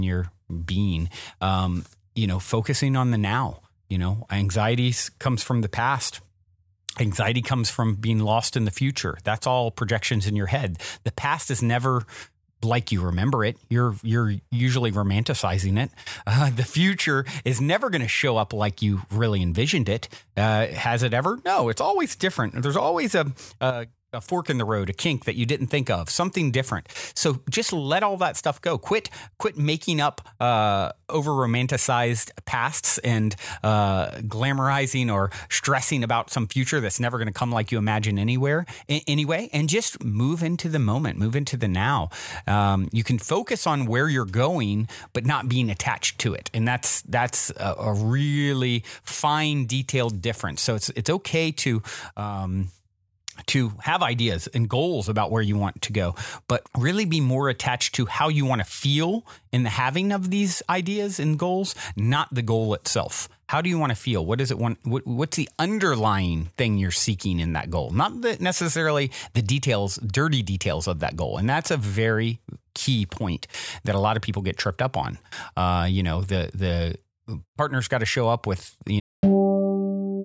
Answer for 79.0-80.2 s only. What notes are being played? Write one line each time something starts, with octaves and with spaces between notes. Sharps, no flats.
G3